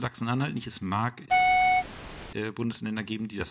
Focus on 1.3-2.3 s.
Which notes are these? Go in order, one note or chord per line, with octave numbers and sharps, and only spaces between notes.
F#5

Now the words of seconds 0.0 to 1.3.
Sachsen-Anhalt nicht. Es mag